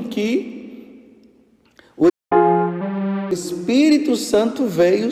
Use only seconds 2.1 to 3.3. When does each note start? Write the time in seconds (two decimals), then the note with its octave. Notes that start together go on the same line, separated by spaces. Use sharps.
2.31 F3 F4 G#4
2.81 G3